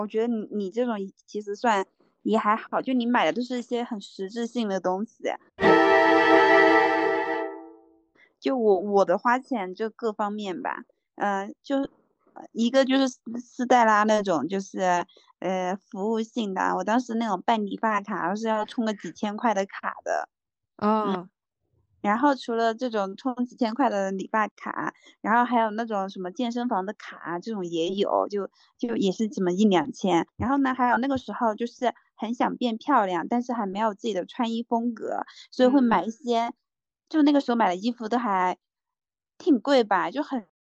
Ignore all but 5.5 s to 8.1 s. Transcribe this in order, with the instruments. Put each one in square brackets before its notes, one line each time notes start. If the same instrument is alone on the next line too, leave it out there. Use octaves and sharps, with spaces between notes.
[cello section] E4 G4 A4 A#4 E5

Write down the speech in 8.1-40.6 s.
就我我的花钱就各方面吧。嗯，就一个就是斯黛拉那种，就是呃服务性的。我当时那种办理发卡是要充个几千块的卡的，嗯。然后除了这种充几千块的理发卡，然后还有那种什么健身房的卡，这种也有，就就也是怎么一两千。然后呢，还有那个时候就是很想变漂亮，但是还没有自己的穿衣风格，所以会买一些，就那个时候买的衣服都还挺贵吧，就很。